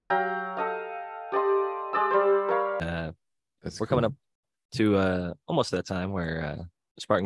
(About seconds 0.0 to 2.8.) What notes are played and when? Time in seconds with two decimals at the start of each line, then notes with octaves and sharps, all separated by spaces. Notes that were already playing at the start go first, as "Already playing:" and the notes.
0.10 F#3 F5 G5 A#5
0.57 A4 D#5 F5
1.32 G4 D5 D#5 C6
1.93 G#3 D5 E6
2.11 G3 C5
2.49 A#4 C#5 F5 B5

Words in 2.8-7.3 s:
uh, we're coming up to uh, almost that time where uh, Spartan